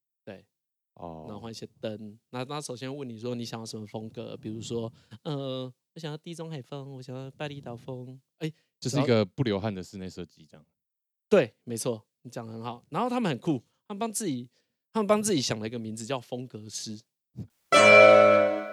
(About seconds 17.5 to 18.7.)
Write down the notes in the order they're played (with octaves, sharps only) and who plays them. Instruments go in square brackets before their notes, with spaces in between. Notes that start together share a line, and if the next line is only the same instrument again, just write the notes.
[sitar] G#2 D5 E5